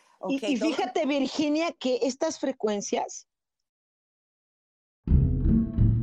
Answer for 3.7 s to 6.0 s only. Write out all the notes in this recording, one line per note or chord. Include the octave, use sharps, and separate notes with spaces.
F1 E2
A3 E4
A#2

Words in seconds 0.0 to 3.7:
Y, fíjate, Virginia, que estas frecuencias